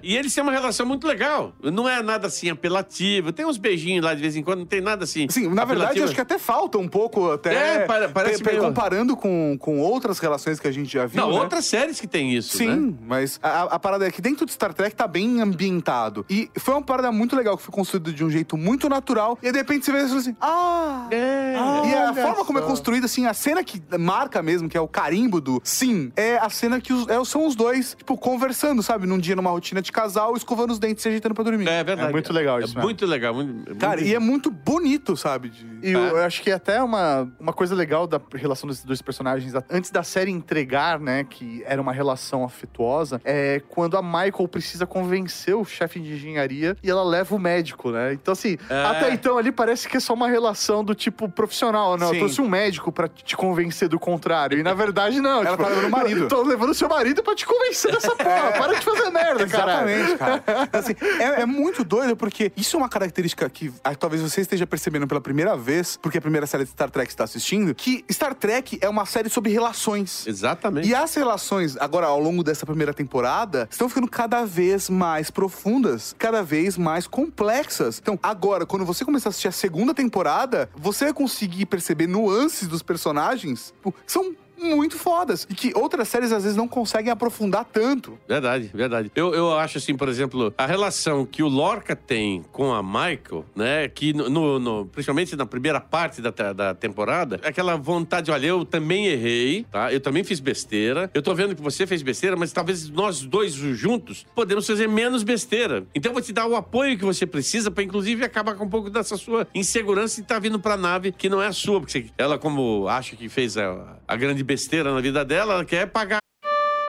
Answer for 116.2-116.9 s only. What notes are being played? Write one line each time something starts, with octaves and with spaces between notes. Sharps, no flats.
D5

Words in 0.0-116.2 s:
E eles têm uma relação muito legal. Não é nada assim apelativo. Tem uns beijinhos lá de vez em quando, não tem nada assim. Sim, na verdade, apelativo. acho que até falta um pouco, até. É, pare- parece meio- comparando com, com outras relações que a gente já viu. Não, né? outras séries que tem isso, Sim, né? mas a, a parada é que dentro de Star Trek tá bem ambientado. E foi uma parada muito legal, que foi construída de um jeito muito natural. E de repente você vê assim, ah... É. E a Olha forma como é só. construída, assim, a cena que marca mesmo, que é o carimbo do sim, é a cena que os- é, são os dois, tipo, conversando, sabe? Num dia, numa rotina de casal, escovando os dentes e se ajeitando pra dormir. É verdade. É muito legal isso É mesmo. muito legal. Muito, Cara, muito- e é muito bonito, sabe? de- E eu, eu acho que até uma, uma coisa legal da relação desses dois personagens, a- antes da série entregar, né, que era uma relação afetuosa, é quando a Michael precisa convencer o chefe de engenharia e ela leva o médico, né? Então, assim, É. até então ali parece que é só uma relação do tipo profissional, não. Eu Sim. trouxe um médico pra te convencer do contrário. E na verdade, não. Ela tá levando o marido. Tô levando seu marido pra te convencer dessa porra. Para de fazer merda, cara. Exatamente, cara. Assim, é, é muito doido porque isso é uma característica que ah, talvez você esteja percebendo pela primeira vez, porque é a primeira série de Star Trek está assistindo, que Star Trek é uma série sobre relações. Exatamente. E as relações, agora ao longo dessa primeira temporada, estão ficando cada vez mais profundas, cada vez mais complexas. Então, agora, quando você começar a assistir a segunda temporada, você vai conseguir perceber nuances dos personagens tipo, são muito fodas. E que outras séries às vezes não conseguem aprofundar tanto. Verdade, verdade. Eu, eu acho assim, por exemplo, a relação que o Lorca tem com a Michael, né? Que no, no- principalmente na primeira parte da, da temporada, aquela vontade, olha, eu também errei, tá? Eu também fiz besteira. Eu tô vendo que você fez besteira, mas talvez nós dois juntos podemos fazer menos besteira. Então eu vou te dar o apoio que você precisa pra inclusive acabar com um pouco dessa sua insegurança e tá vindo pra nave que não é a sua, porque ela como acha que fez a, a grande besteira na vida dela, ela quer pagar